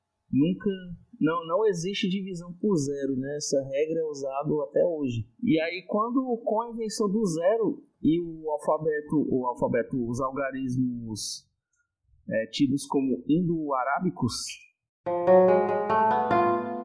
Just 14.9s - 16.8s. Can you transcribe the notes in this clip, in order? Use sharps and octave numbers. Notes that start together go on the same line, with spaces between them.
F3
F#3
G#3
G#3
A3
B3
F4